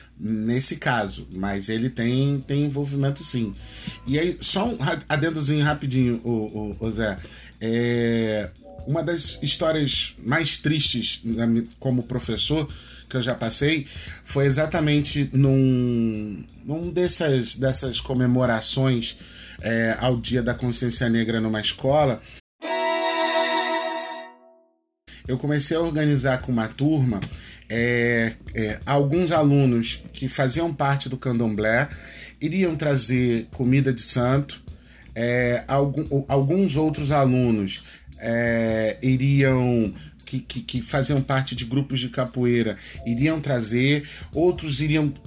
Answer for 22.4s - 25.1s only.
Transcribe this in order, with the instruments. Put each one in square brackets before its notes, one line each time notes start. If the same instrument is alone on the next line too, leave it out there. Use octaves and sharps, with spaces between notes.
[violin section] B3 E4 F#4 E5 A#5 A#6